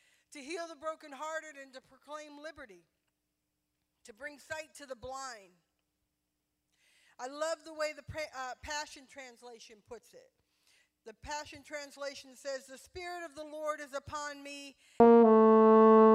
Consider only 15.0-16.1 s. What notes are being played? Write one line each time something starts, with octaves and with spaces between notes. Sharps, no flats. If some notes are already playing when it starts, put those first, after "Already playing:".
Already playing: A#3
A3